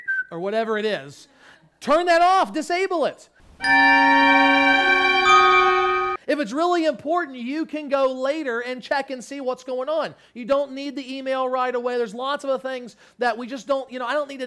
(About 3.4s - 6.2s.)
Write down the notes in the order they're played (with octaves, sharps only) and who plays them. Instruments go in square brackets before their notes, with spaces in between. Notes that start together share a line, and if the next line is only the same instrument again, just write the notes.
[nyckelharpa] C#4 A#5 [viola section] G5 [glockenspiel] A6
[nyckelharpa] F#4
[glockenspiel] D#6 D7